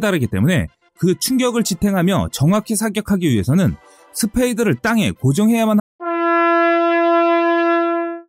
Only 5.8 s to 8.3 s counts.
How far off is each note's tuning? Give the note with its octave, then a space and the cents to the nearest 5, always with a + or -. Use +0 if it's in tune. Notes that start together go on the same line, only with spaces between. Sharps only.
E4 +45